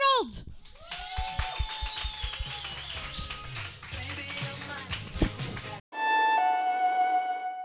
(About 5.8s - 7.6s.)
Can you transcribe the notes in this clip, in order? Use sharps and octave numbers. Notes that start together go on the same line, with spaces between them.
A5
F#5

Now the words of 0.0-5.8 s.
Arnold.